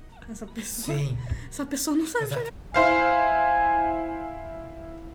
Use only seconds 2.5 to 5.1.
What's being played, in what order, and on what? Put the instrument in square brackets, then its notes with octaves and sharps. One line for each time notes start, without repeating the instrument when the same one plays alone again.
[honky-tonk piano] E4 C5 F5 [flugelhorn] G#5